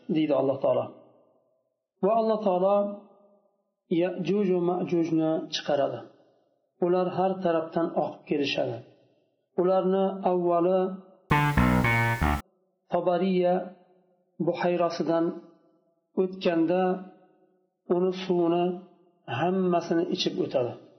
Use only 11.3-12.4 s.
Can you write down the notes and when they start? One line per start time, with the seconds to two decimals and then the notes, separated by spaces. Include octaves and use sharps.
11.31 D3
11.57 B1
11.84 A#2
12.21 D2